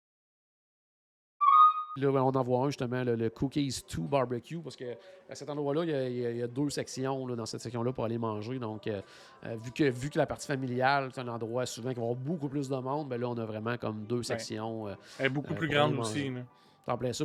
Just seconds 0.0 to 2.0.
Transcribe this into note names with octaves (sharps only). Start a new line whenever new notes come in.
D6
C#6
D#6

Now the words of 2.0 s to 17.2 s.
Là, on en voit un justement, le, Cookies 2 Barbecue, parce que à cet endroit-là, il, y a deux sections dans cette section-là pour aller manger. Donc, vu, que, vu que la partie familiale, c'est un endroit souvent qui va avoir beaucoup plus de monde, ben là, on a vraiment comme deux sections. Elle est beaucoup plus grande aussi. Là. En plein ça.